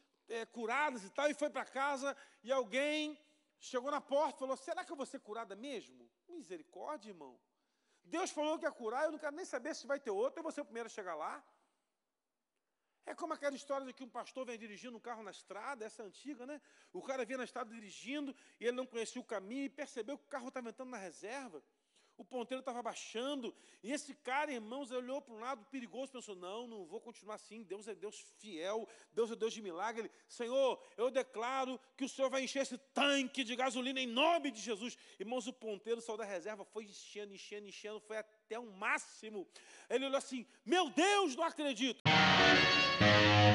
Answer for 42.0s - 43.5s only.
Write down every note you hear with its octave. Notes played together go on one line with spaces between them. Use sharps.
D#3 F#3
D4 F#4
C#5
G#2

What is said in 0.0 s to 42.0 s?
é, curadas e tal. E foi para casa e alguém chegou na porta e falou: Será que eu vou ser curada mesmo? Misericórdia, irmão. Deus falou que ia curar, eu não quero nem saber se vai ter outro, eu vou ser o primeiro a chegar lá. É como aquela história de que um pastor vem dirigindo um carro na estrada, essa é antiga, né? O cara vinha na estrada dirigindo e ele não conhecia o caminho e percebeu que o carro estava entrando na reserva. O ponteiro estava baixando e esse cara, irmãos, olhou para um lado perigoso, pensou: não, não vou continuar assim. Deus é Deus fiel, Deus é Deus de milagre. Ele, Senhor, eu declaro que o Senhor vai encher esse tanque de gasolina em nome de Jesus. Irmãos, o ponteiro saiu da reserva, foi enchendo, enchendo, enchendo, foi até um máximo. Ele olhou assim: Meu Deus, não acredito.